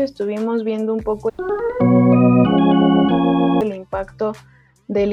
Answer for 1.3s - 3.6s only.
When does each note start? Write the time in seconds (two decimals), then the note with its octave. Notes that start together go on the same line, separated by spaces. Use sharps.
1.39 F#4
1.49 G#4
1.59 A#4
1.70 B4
1.80 B2 F#3 B3 C#5
2.12 D#5
2.45 F3 G#3 C#4 F#5
2.58 G#5
2.71 F#5
3.09 F3 A#3 C#4 G#5